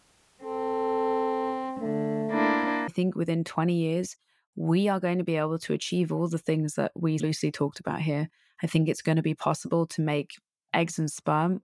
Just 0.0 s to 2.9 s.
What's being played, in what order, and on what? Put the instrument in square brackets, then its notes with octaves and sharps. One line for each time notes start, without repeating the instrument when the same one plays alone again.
[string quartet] C4 [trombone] A4
[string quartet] D3 [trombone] A3
[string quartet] A#3 D4 E4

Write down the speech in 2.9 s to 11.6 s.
think within 20 years, we are going to be able to achieve all the things that we loosely talked about here. I think it's going to be possible to make eggs and sperm